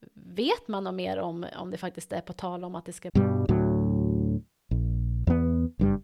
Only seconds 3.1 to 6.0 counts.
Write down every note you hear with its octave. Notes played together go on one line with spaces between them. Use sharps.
G2 B2 G3
D2 A2 F#3
A#1
E2 B3
F#1 G2 G3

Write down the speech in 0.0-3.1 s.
Vet man något mer om, om det faktiskt är på tal om att det ska